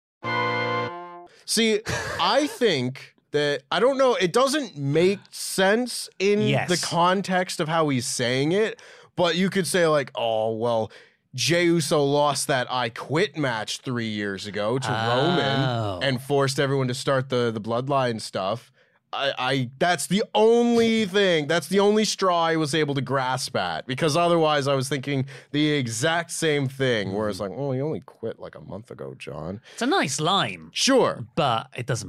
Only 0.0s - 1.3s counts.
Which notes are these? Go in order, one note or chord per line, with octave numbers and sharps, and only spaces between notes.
A#2 F3 D4 B4 C5 C6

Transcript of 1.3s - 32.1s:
See, I think that I don't know, it doesn't make sense in Yes. the context of how he's saying it, but you could say like, "Oh, well, Jey Uso lost that I quit match 3 years ago to Oh. Roman and forced everyone to start the the bloodline stuff." I, I that's the only thing that's the only straw I was able to grasp at because otherwise I was thinking the exact same thing where it's like oh you only quit like a month ago John It's a nice line, sure but it doesn't